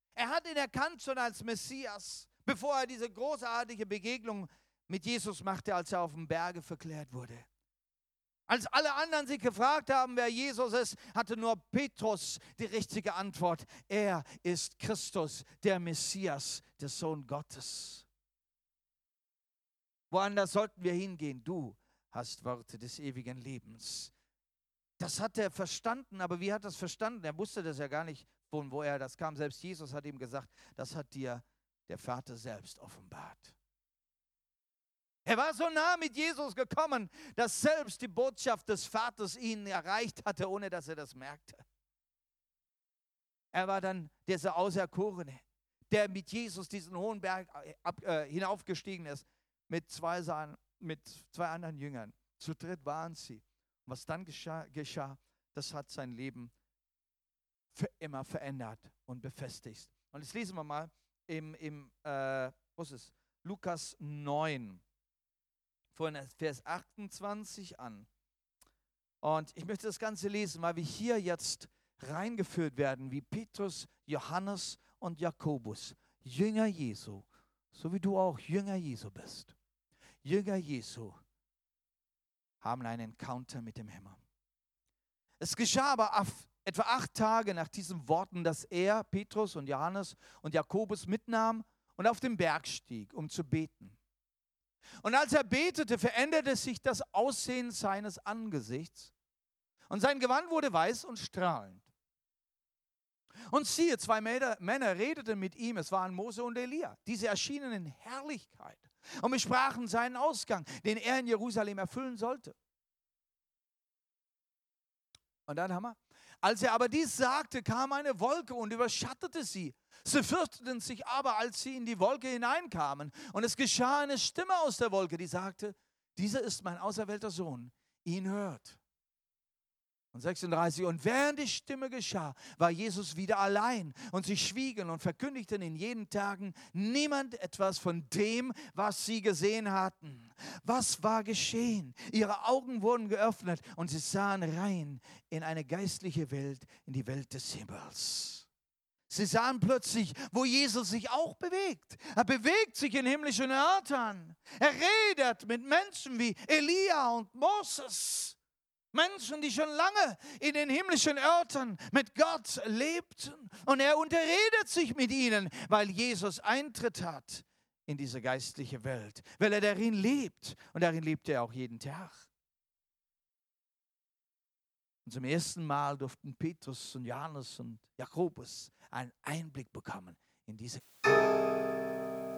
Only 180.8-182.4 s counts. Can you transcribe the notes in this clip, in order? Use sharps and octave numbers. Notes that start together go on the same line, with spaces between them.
C2 D#3 G#4 A4 A5 D#6